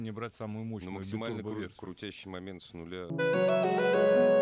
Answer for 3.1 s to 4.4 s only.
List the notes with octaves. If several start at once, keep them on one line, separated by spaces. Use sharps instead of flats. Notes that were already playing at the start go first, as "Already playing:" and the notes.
Already playing: C#3 E3
B4
F#3 C#5
E5
G#3 F#4
B4
G#3 C#5
B3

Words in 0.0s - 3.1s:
не брать самую Но мощную максимально кру- крутящий момент с нуля